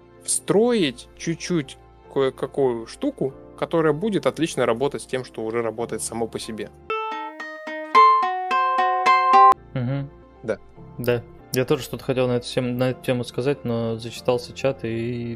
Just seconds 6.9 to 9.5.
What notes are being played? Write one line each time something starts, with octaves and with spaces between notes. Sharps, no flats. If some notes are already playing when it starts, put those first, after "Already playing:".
Already playing: A4
D#4
D#5
D#4
A4 C6
F#4
C5
F#4
C5 C6
G4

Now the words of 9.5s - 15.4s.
Угу. Да. Да. Я тоже что-то хотел на эту, тему, на эту тему сказать, но зачитался чат и